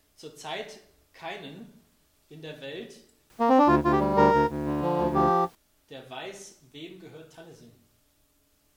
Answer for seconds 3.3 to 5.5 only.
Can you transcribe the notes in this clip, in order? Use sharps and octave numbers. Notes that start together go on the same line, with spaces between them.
A#3
C4
D4
D2 F4
D2 F4
G4
G3
D2 A#4
D2
D2
D3
F3
D2
F3 G4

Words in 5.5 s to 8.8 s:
der weiß, wem gehört Taliesin.